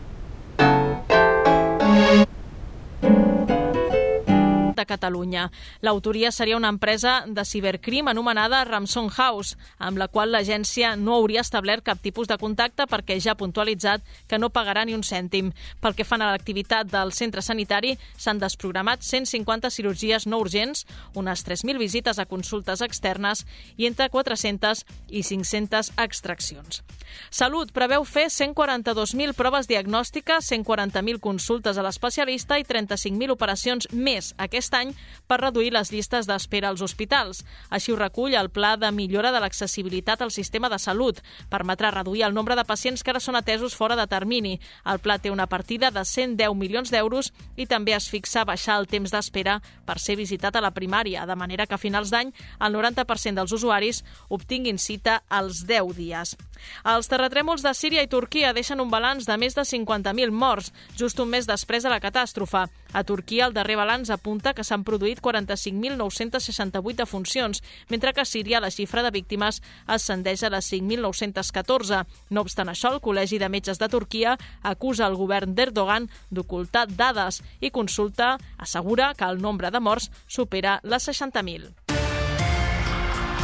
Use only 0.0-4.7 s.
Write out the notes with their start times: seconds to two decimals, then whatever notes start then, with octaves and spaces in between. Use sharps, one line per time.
0.59 C#3 F#3 B3 E4 A4 A5
1.10 F3 G4 A4 C5 E5 A#5
1.45 E3 C#4 E4
1.80 G#3 A3 C#4 D4 C#5
3.02 F#3 G#3 A3 B3 C4 D4
3.48 E2 D3 B3 G#4 F5 F#5
3.74 E4 F#4 B4
3.90 A4 C5 E5 F#5
4.27 E3 G3 D4 F#4 G#4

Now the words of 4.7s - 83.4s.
de Catalunya. L'autoria seria una empresa de cibercrim anomenada Ramson House, amb la qual l'agència no hauria establert cap tipus de contacte perquè ja ha puntualitzat que no pagarà ni un cèntim. Pel que fan a l'activitat del centre sanitari, s'han desprogramat 150 cirurgies no urgents, unes 3.000 visites a consultes externes i entre 400 i 500 extraccions. Salut preveu fer 142 2.000 proves diagnòstiques, 140.000 consultes a l'especialista i 35.000 operacions més aquest any per reduir les llistes d'espera als hospitals. Així ho recull el Pla de millora de l'accessibilitat al sistema de salut. Permetrà reduir el nombre de pacients que ara són atesos fora de termini. El pla té una partida de 110 milions d'euros i també es fixa baixar el temps d'espera per ser visitat a la primària, de manera que a finals d'any el 90% dels usuaris obtinguin cita als 10 dies. Els terratrèmols de Síria i Turquia deixen un balanç de més de 50.000 morts, just un mes després de la catàstrofe. A Turquia, el darrer balanç apunta que s'han produït 45.968 defuncions, mentre que a Síria la xifra de víctimes ascendeix a les 5.914. No obstant això, el Col·legi de Metges de Turquia acusa el govern d'Erdogan d'ocultar dades i consulta assegura que el nombre de morts supera les 60.000.